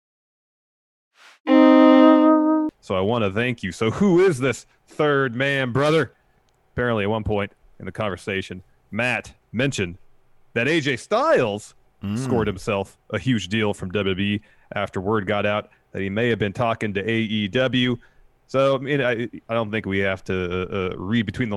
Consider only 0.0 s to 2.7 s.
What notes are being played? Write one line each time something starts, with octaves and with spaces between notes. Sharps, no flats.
C4 D#4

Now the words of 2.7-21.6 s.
So I want to thank you. So, who is this third man, brother? Apparently, at one point in the conversation, Matt mentioned that AJ Styles scored himself a huge deal from WWE after word got out that he may have been talking to AEW. So, I mean, I, I don't think we have to uh, uh, read between the